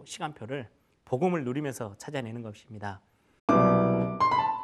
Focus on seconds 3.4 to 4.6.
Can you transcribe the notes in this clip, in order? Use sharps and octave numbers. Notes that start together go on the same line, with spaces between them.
C2 B2 F#3 D6
C6
B5
A5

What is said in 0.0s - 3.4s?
시간표를 복음을 누리면서 찾아내는 것입니다.